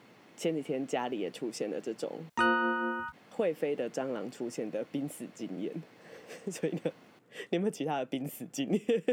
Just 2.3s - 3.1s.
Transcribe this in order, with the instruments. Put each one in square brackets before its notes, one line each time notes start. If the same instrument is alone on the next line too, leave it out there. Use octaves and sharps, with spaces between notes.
[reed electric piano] A#3 F4 C5 [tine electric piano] A#5 D#6 F#6